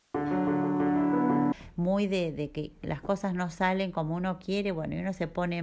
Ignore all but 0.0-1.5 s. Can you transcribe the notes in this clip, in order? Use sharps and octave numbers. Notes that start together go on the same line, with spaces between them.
D3
F#3
D3
D3
D3
E4
B3
D3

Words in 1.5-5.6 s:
muy de, que las cosas no salen como uno quiere, bueno, y uno se pone